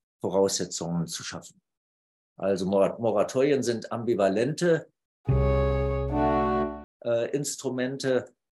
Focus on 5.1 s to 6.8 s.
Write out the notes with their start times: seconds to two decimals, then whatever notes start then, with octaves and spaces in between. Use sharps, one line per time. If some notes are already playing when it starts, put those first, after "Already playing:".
5.29 C2 C3 G#4 C#5
6.11 D3 A3 D4 F#4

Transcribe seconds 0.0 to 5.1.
Voraussetzungen zu schaffen. Also Moratorien sind ambivalente